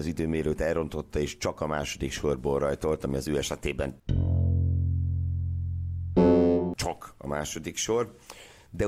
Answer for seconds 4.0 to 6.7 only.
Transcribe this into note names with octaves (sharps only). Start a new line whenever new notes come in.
F1
F2 F#3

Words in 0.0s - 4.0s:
az időmérőt elrontotta, és csak a második sorból rajtolt, ami az ő esetében